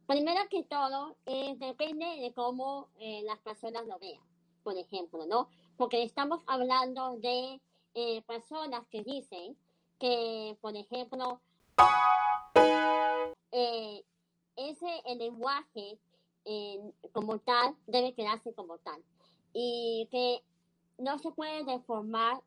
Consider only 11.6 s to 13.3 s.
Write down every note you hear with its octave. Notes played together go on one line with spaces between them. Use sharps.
F#5 G#5 B5 C#6 D#6
D#4 B4 G#5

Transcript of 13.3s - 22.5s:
ese lenguaje como tal debe quedarse como tal y que no se puede deformar